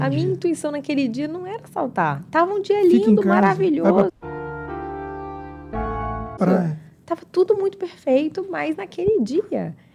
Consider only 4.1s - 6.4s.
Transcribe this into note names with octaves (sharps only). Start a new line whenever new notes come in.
D2 F4 A#4 A5
E4 F4 G4 A4
A1 A3 F5 F#5 G#5 C#6 F6